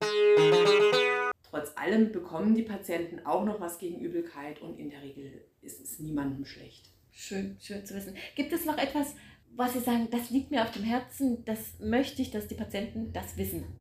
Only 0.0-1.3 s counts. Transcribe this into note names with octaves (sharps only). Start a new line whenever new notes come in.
G#3
D#3
F3
G3
G#3
B3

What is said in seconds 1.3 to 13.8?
Trotz allem bekommen die Patienten auch noch was gegen Übelkeit und in der Regel ist es niemandem schlecht. Schön, schön zu wissen. Gibt es noch etwas, was Sie sagen, das liegt mir auf dem Herzen, das möchte ich, dass die Patienten das wissen?